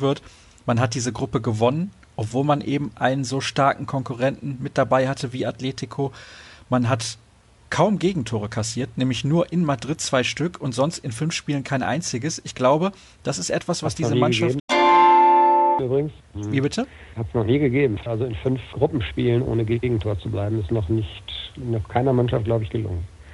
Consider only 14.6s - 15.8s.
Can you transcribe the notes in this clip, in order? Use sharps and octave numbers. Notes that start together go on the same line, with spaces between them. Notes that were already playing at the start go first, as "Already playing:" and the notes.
C4 D4 F4